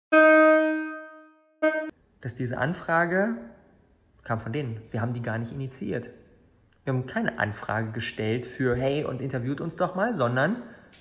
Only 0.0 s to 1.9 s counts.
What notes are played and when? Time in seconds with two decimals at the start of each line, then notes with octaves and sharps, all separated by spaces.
0.12 D#4
1.63 D#4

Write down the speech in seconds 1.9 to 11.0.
dass diese Anfrage kam von denen. Wir haben die gar nicht initiiert. Wir haben keine Anfrage gestellt für, hey, und interviewt uns doch mal, sondern